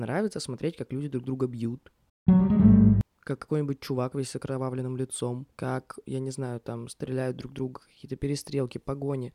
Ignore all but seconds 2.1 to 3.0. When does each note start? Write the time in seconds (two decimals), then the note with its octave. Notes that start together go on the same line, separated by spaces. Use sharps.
2.28 F#3
2.39 G3
2.50 G#3
2.59 A1 G#2 G3 A3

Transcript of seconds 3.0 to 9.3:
как какой-нибудь чувак весь с окровавленным лицом, как, я не знаю, там стреляют друг друга, какие-то перестрелки, погони.